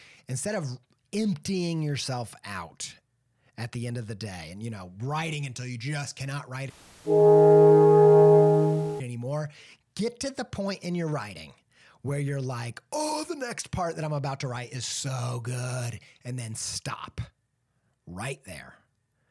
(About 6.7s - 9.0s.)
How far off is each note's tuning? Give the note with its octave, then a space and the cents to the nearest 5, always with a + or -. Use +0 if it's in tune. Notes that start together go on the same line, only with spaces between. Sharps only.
D#3 +0 G#4 +5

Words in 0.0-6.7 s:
Instead of emptying yourself out at the end of the day and, you know, writing until you just cannot write